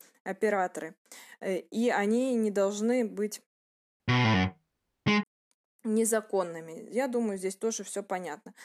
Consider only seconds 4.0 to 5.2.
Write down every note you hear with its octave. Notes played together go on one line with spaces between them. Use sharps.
B2
A2
F#2
G#3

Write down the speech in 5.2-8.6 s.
незаконными. Я думаю, здесь тоже все понятно.